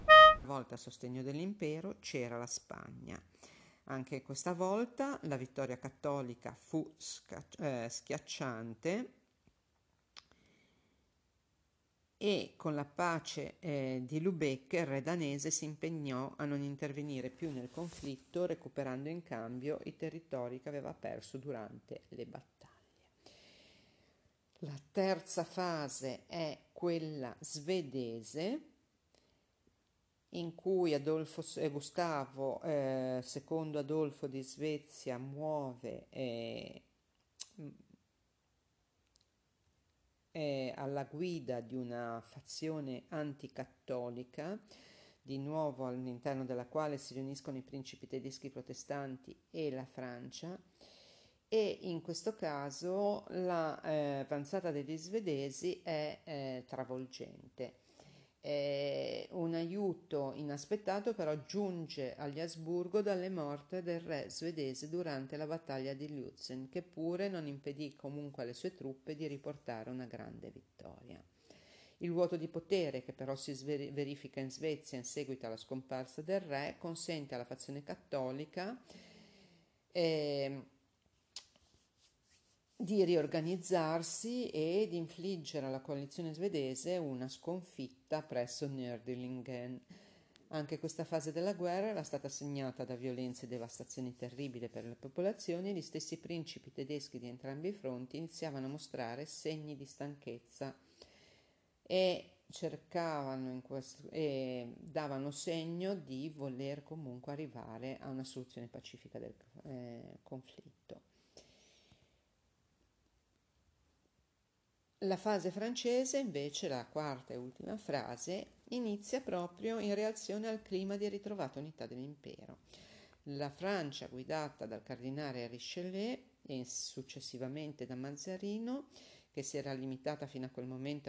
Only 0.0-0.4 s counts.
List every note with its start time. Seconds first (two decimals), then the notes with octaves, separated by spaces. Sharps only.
0.09 D#5